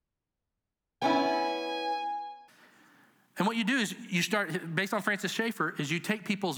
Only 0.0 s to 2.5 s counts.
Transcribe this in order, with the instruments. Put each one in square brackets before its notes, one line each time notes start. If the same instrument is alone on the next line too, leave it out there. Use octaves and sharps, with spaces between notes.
[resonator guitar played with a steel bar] B3 C#4 E4 [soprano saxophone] G#5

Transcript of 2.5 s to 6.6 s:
And what you do is you start, based on Francis Schaeffer, is you take people's